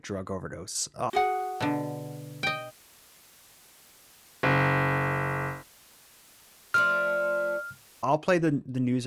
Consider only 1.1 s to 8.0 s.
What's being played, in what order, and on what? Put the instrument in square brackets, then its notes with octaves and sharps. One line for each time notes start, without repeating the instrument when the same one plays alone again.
[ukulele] F#4 G#4 F#5
[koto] B2 D3
D#5 G5
[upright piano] F#1
[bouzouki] F3 A3 D5 [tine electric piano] F6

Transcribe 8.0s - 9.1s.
I'll play the the news